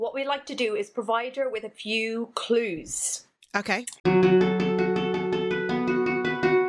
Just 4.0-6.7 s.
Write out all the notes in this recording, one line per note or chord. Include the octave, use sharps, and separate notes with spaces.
F#3
F#3
A4
A4
F#4
A4
A4
A4
B4
B3
F#4
F#4
B4
F#4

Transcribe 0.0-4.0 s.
what we'd like to do is provide her with a few clues Okay.